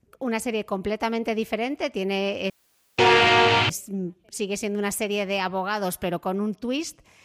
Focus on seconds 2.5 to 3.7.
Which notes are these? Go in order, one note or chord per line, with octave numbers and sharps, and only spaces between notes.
G#2 B2 A#3 F#4 A#4 F#5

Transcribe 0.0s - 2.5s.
una serie completamente diferente,